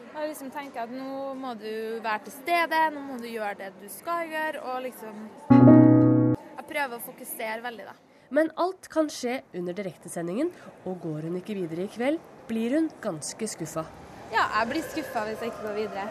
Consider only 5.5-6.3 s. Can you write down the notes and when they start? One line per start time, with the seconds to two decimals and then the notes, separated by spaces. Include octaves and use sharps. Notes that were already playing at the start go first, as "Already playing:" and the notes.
Already playing: B2 C#4
5.60 B2
5.67 D#4